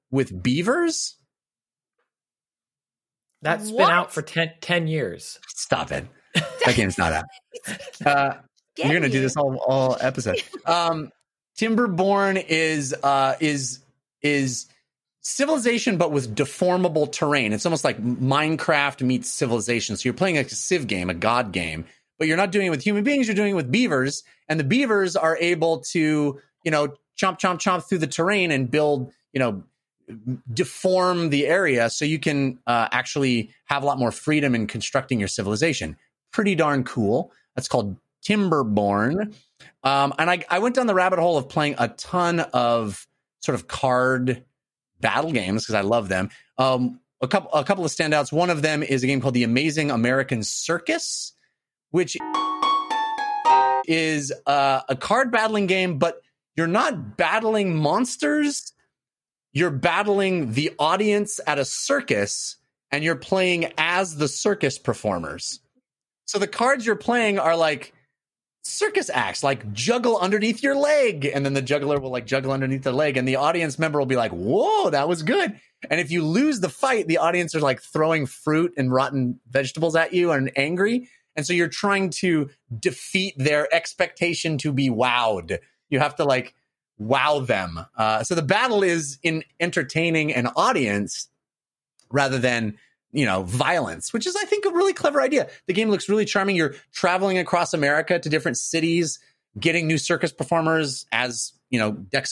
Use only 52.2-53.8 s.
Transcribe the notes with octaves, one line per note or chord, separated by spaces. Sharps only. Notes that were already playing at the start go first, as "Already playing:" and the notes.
Already playing: D#4 F#4 A4
C#6
C#6
A5
G#5
G4 C5 D#5 A#5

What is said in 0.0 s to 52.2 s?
with beavers? That's been out for 10, 10 years. Stop it. That game's not out. Uh, You're gonna do this all all episode. Um, Timberborn is uh is is civilization, but with deformable terrain. It's almost like Minecraft meets civilization. So you're playing a Civ game, a God game, but you're not doing it with human beings. You're doing it with beavers, and the beavers are able to you know chomp chomp chomp through the terrain and build you know deform the area so you can uh, actually have a lot more freedom in constructing your civilization. Pretty darn cool. That's called Timberborn. Um, and I, I went down the rabbit hole of playing a ton of sort of card battle games because I love them. Um, a couple, a couple of standouts. One of them is a game called The Amazing American Circus, which